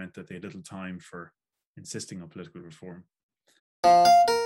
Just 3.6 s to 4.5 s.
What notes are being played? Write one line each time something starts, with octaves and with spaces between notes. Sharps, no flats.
F3
F5
A#4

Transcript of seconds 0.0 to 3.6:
meant that they had little time for insisting on political reform.